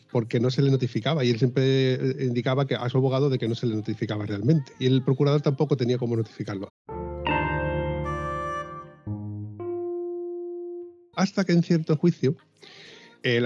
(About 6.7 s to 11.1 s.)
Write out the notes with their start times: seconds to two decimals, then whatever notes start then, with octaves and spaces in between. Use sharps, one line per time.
6.89 D2 F3 A4
7.27 G2 D#3 D4 C5 A5 A#5
8.05 D5
9.07 G#2
9.60 F4